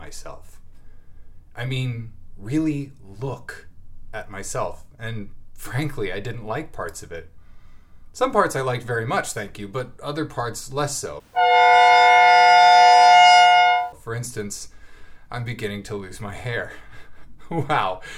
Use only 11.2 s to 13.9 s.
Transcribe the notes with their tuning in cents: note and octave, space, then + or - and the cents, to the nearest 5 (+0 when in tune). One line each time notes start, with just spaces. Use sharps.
B4 +0 F5 +45 A5 +0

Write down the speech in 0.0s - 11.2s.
myself. I mean, really look at myself. And Frankly, I didn't like parts of it. Some parts I liked very much, thank you, but other parts less so.